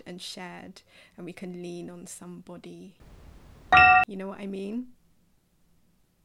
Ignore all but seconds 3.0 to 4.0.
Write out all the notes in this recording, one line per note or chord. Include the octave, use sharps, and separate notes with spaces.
F#5 D6 F6 A#6 E7